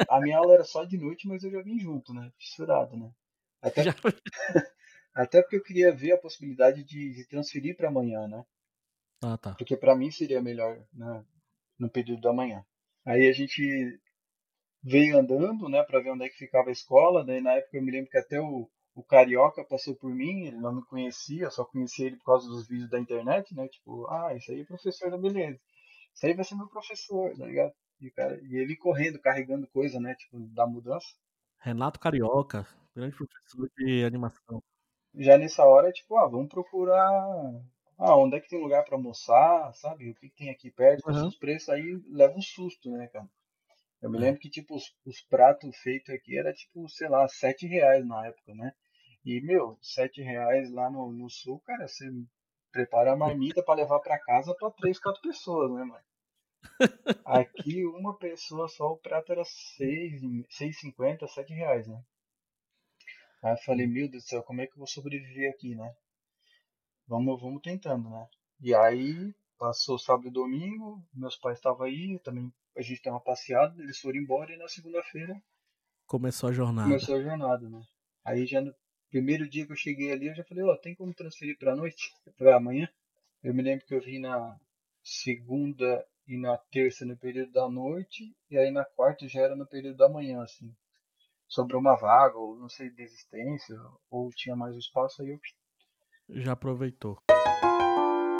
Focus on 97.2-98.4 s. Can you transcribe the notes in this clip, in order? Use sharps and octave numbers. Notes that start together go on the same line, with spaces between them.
B4 D#5
G#5
F4 G#5
G5
D4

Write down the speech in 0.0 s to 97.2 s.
A minha aula era só de noite, mas eu já vim junto, né? Fissurado, né? Até, Já... até porque eu queria ver a possibilidade de, de transferir pra amanhã, né? Ah, tá. Porque pra mim seria melhor né, no período da manhã. Aí a gente veio andando, né, para ver onde é que ficava a escola. Daí na época eu me lembro que até o, o Carioca passou por mim, ele não me conhecia, só conhecia ele por causa dos vídeos da internet, né? Tipo, ah, isso aí é professor da beleza. Isso aí vai ser meu professor, tá ligado? E, cara, e ele correndo, carregando coisa, né? Tipo, da mudança. Renato Carioca, grande professor de animação. Já nessa hora, tipo, ah, vamos procurar. Ah, onde é que tem lugar para almoçar, sabe? O que, que tem aqui perto? Uhum. Esses preços aí leva um susto, né, cara? Eu me É. lembro que, tipo, os, os pratos feitos aqui era, tipo, sei lá, sete reais na época, né? E, meu, sete reais lá no, no sul, cara, você prepara a marmita pra levar pra casa pra três, quatro pessoas, né, mano? Aqui, uma pessoa só, o prato era seis, seis cinquenta, sete reais, né? Aí eu falei, meu Deus do céu, como é que eu vou sobreviver aqui, né? Vamos, vamos tentando, né? E aí, passou sábado e domingo, meus pais estavam aí, também a gente deu uma passeada, eles foram embora e na segunda-feira Começou a jornada. começou a jornada, né? Aí já no primeiro dia que eu cheguei ali, eu já falei, ó, tem como transferir pra noite? Pra amanhã? Eu me lembro que eu vim na segunda e na terça no período da noite, e aí na quarta já era no período da manhã, assim. Sobrou uma vaga, ou não sei, desistência, ou tinha mais espaço, aí eu. Já aproveitou.